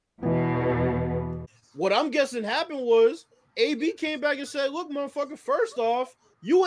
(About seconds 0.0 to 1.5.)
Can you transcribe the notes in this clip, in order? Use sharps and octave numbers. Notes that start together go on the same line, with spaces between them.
E2 B2 E3 B3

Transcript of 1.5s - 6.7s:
What I'm guessing happened was AB came back and said, Look, motherfucker, first off, you